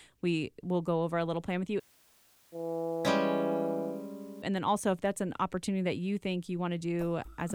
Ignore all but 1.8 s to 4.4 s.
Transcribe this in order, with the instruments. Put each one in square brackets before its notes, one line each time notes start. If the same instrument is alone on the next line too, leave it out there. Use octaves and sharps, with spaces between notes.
[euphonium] E3
[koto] G3 G#3 C#4